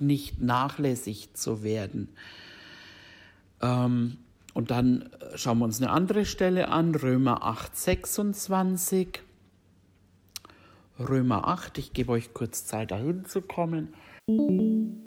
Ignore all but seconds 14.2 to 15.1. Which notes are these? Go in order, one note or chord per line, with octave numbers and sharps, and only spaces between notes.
A3
D4
F#3
A3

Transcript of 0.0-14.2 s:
nicht nachlässig zu werden. Ähm, und dann schauen wir uns eine andere Stelle an, Römer 8, 26. Römer 8, ich gebe euch kurz Zeit, dahin zu kommen.